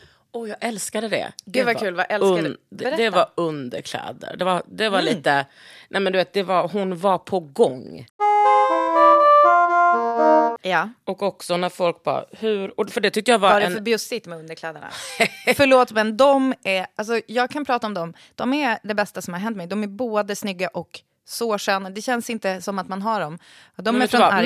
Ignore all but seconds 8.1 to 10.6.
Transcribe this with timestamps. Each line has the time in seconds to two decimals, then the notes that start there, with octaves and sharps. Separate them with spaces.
8.20 G#4
8.45 C5
8.70 E4
8.95 D5
9.19 D5
9.44 F4
9.69 F4
9.93 A#3
10.18 D#4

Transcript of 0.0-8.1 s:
Och jag älskade det. Det var kul. Vad älskar du? det, Berätta. det var underkläder. Det var, det var lite... Nej men du vet, det var, hon var på gång.